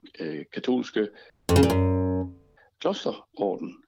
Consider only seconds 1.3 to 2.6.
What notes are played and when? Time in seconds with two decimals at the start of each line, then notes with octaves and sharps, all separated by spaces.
1.49 F2
1.56 C#3
1.63 A#2
1.70 F#2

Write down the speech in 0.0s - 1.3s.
øh, katolske